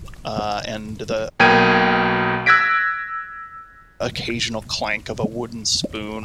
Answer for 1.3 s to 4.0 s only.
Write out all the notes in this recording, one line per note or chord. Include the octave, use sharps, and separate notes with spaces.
B1 B2 A#3 G5 G#6 D#7
E6 F#6 G#6 A#6 B6 D7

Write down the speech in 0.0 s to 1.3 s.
uh, and the